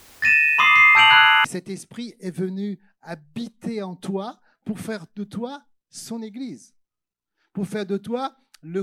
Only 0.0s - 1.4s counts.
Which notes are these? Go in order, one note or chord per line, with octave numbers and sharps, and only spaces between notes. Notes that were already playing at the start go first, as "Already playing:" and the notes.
A6 A#6 D#7 E7
B5 C6 D6 D#6 C7
C7
A5 E6 G6 D7 F7 F#7
B5 E6 F#6 G#6